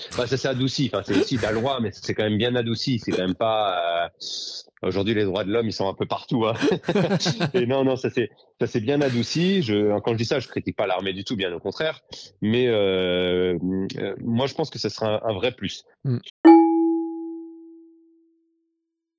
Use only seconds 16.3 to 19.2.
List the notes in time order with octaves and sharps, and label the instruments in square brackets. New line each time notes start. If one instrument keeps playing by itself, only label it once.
[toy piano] E4 G#5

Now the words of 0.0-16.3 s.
Enfin, ça s'est adouci. Enfin, c'est aussi t'as le droit, mais c'est quand même bien adouci. C'est quand même pas. Euh... Aujourd'hui, les droits de l'homme, ils sont un peu partout. Hein. Et non, non, ça c'est ça c'est bien adouci. Je, quand je dis ça, je critique pas l'armée du tout, bien au contraire. Mais euh, euh moi, je pense que ça sera un, vrai plus mm.